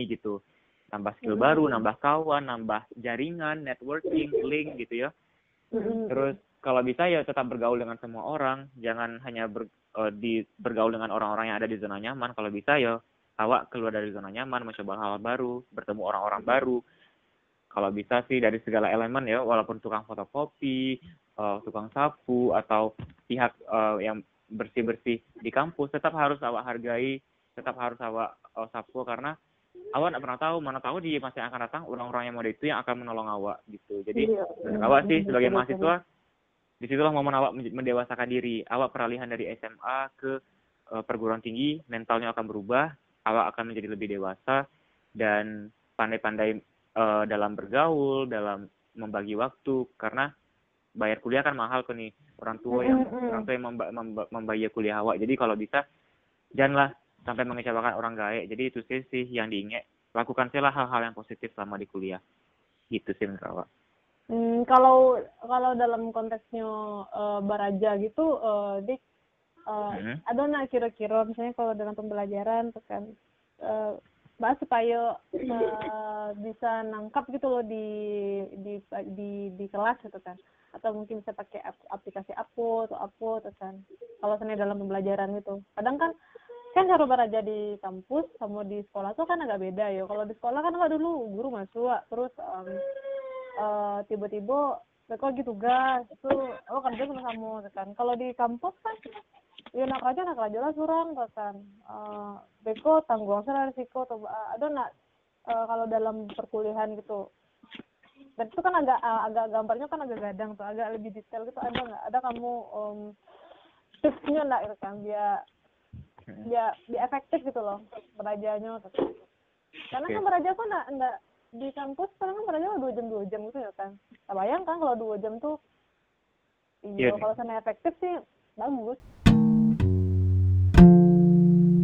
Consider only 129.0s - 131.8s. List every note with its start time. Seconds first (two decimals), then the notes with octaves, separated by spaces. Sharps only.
129.26 D#3 A3
129.80 F#2
130.74 D3 F3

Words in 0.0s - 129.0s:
gitu. Nambah skill Hmm. baru, nambah kawan, nambah jaringan, networking, link gitu ya. Mm-mm. Terus kalau bisa ya tetap bergaul dengan semua orang, jangan hanya ber, eh, di bergaul dengan orang-orang yang ada di zona nyaman. Kalau bisa ya awak keluar dari zona nyaman, mencoba hal baru, bertemu orang-orang baru. Kalau bisa sih dari segala elemen ya, walaupun tukang fotokopi, eh, tukang sapu atau pihak eh, yang bersih-bersih di kampus tetap harus awak hargai, tetap harus awak eh, sapu karena awak nggak pernah tahu, mana tahu di masa yang akan datang orang-orang yang mode itu yang akan menolong awak gitu. Jadi Iya. menurut awak sih sebagai mahasiswa di situlah momen awak men- mendewasakan diri. Awak peralihan dari SMA ke eh, perguruan tinggi mentalnya akan berubah awak akan menjadi lebih dewasa dan pandai-pandai eh, dalam bergaul dalam membagi waktu karena bayar kuliah kan mahal kok nih orang tua yang orang tua yang memba- memba- membayar kuliah awak. Jadi kalau bisa janganlah sampai mengecewakan orang gaek jadi itu sih sih yang diingat lakukan sih hal-hal yang positif selama di kuliah. Gitu sih menurut awak Hmm, kalau kalau dalam konteksnya eh, baraja gitu, eh, dik, eh, Mhm. ada nggak kira-kira misalnya kalau dalam pembelajaran tuh kan, eh, bahas supaya eh, bisa nangkap gitu loh di di di di kelas gitu kan, atau mungkin bisa pakai ap- aplikasi apa atau apa tuh kan, kalau misalnya dalam pembelajaran gitu. Kadang kan kan cara belajar di kampus sama di sekolah tuh kan agak beda ya. Kalau di sekolah kan nggak dulu guru masuk terus em, eh, tiba-tiba mereka lagi tugas itu oh kerja sama kamu kan. Kalau di kampus kan ya nak aja nak aja lah surang kan. Eh beko tanggung saya risiko atau eh, ada nak eh, kalau dalam perkuliahan gitu? Dan itu kan agak eh, agak gambarnya kan agak gadang tuh agak lebih detail gitu. Ada nggak? Ada kamu um, tipsnya nggak gitu kan? Biar biar biar efektif gitu loh belajarnya gitu. karena Oke. kan belajar kan nggak nggak di kampus sekarang kan belajar dua jam dua jam gitu ya kan nah, bayang kan kalau dua jam tuh Iya iya nih. kalau sana efektif sih bagus